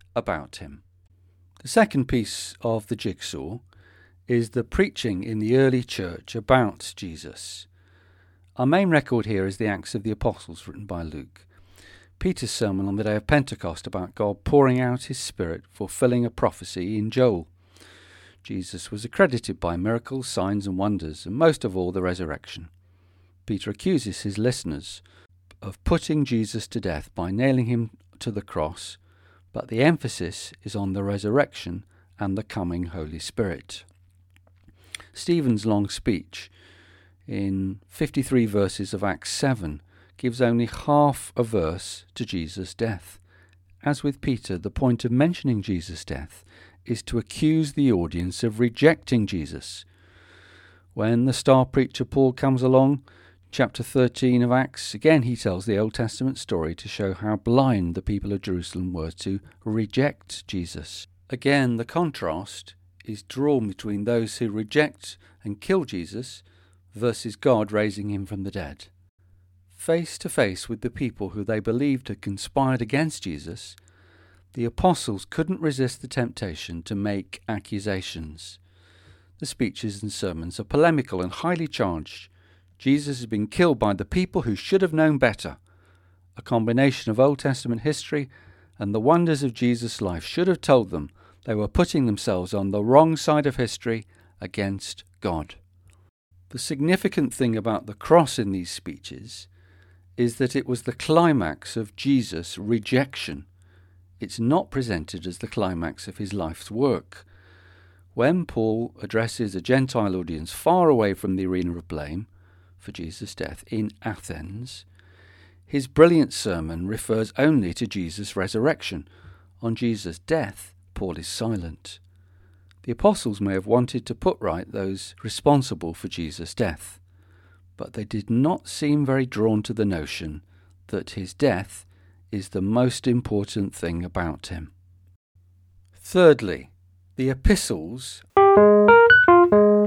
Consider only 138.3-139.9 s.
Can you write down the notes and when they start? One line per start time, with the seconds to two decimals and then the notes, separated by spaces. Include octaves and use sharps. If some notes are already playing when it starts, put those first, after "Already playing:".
138.37 G4
138.57 G#3
138.88 A#4
139.10 F#6
139.28 F4
139.52 G#3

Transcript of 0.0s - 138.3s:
about him. The second piece of the jigsaw is the preaching in the early church about Jesus. Our main record here is the Acts of the Apostles, written by Luke. Peter's sermon on the day of Pentecost about God pouring out his Spirit, fulfilling a prophecy in Joel. Jesus was accredited by miracles, signs, and wonders, and most of all, the resurrection. Peter accuses his listeners of putting Jesus to death by nailing him to the cross, but the emphasis is on the resurrection and the coming Holy Spirit. Stephen's long speech in 53 verses of Acts 7 gives only half a verse to Jesus' death. As with Peter, the point of mentioning Jesus' death is to accuse the audience of rejecting Jesus. When the star preacher Paul comes along, chapter 13 of Acts, again he tells the Old Testament story to show how blind the people of Jerusalem were to reject Jesus. Again, the contrast is drawn between those who reject and kill Jesus versus God raising him from the dead. Face to face with the people who they believed had conspired against Jesus, the apostles couldn't resist the temptation to make accusations. The speeches and sermons are polemical and highly charged. Jesus has been killed by the people who should have known better. A combination of Old Testament history and the wonders of Jesus' life should have told them they were putting themselves on the wrong side of history against God. The significant thing about the cross in these speeches is that it was the climax of Jesus' rejection. It's not presented as the climax of his life's work. When Paul addresses a Gentile audience far away from the arena of blame for Jesus' death in Athens, his brilliant sermon refers only to Jesus' resurrection. On Jesus' death, Paul is silent. The apostles may have wanted to put right those responsible for Jesus' death, but they did not seem very drawn to the notion that his death is the most important thing about him. Thirdly, the epistles